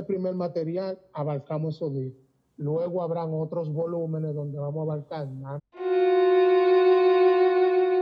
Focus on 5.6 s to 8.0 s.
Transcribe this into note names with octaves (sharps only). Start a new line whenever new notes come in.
F4 F#4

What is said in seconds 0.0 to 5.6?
primer material abarcamos esos 10. Luego habrán otros volúmenes donde vamos a abarcar más